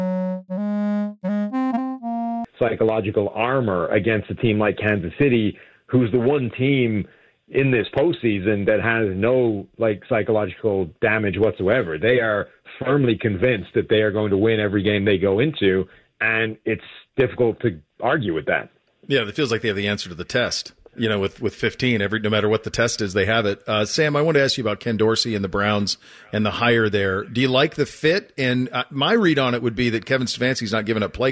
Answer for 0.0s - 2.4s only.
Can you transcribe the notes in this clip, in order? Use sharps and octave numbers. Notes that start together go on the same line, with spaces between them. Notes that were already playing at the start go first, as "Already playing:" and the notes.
Already playing: F#3
F#3
G#3
F#3
G#3
C4
A#3
C4
A#3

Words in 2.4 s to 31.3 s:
psychological armor against a team like Kansas City, who's the one team in this postseason that has no like psychological damage whatsoever. They are firmly convinced that they are going to win every game they go into, and it's difficult to argue with that. Yeah, it feels like they have the answer to the test you know, with, with 15, every, no matter what the test is, they have it. Uh, Sam, I want to ask you about Ken Dorsey and the Browns and the hire there. Do you like the fit? And uh, my read on it would be that Kevin Stefanski's not giving up play